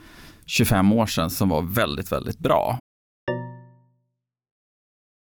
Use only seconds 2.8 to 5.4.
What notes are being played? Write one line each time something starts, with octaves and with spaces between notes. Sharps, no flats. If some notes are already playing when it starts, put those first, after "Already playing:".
B2 F3 D5 A#5 A6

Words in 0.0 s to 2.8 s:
25 år sedan som var väldigt, väldigt bra.